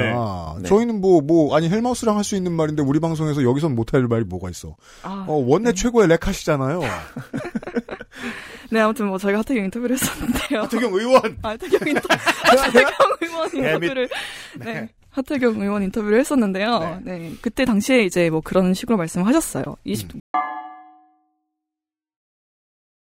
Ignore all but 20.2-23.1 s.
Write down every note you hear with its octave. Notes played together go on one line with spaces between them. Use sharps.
D#4 F#5 C6 D6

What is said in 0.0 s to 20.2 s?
네. 네. 저희는 뭐뭐 아니 헬마우스랑 할 수 있는 말인데 우리 방송에서 여기선 못할 말이 뭐가 있어? 아, 어, 원내 최고의 렉하시잖아요. 네 아무튼 뭐 저희가 하태경 인터뷰를 했었는데요. 하태경 의원. 아, 하태경 인터 하태경 의원 네, 및- 인터뷰를 네. 하태경 의원 인터뷰를 했었는데요. 네. 그때 당시에 이제 뭐 그런 식으로 말씀하셨어요. 20, 음.